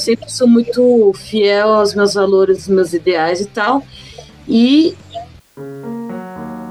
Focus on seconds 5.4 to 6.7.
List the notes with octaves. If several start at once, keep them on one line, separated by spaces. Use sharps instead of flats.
C#3
A#3
F#3
D#2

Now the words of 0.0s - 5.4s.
sempre sou muito fiel aos meus valores, meus ideais e tal, e